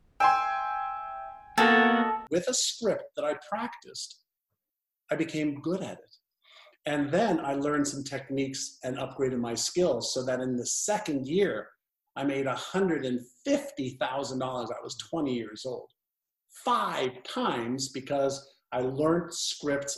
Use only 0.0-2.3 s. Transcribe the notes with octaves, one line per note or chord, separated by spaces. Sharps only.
E5 G5 G#5 C6
A#3 B3 F#4 A4 D#5